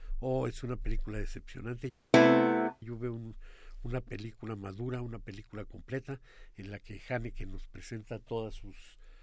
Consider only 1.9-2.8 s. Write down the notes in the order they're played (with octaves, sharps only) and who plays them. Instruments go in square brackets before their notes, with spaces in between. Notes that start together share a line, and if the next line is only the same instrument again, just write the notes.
[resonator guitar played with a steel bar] C3 A3 B3 C4 E4 B4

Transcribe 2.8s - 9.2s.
Yo veo una película madura, una película completa, en la que Haneke nos presenta todas sus